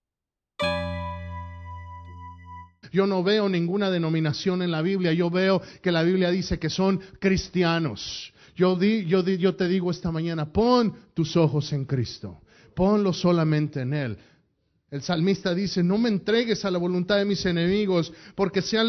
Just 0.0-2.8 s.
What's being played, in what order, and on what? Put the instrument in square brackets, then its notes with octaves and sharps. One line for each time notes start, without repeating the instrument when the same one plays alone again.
[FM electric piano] F2 B5 B6 [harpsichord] D5 G#5